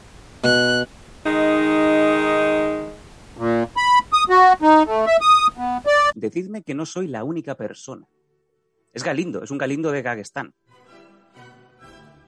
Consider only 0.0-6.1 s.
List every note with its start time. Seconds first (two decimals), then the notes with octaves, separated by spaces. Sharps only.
0.44 B2 F#6
1.26 D#3 G#3 D#4
3.37 A#2
3.77 B5
4.13 D#6
4.30 F#4
4.62 D#4
4.86 A3
5.06 E5
5.21 D#6
5.58 B3
5.86 D5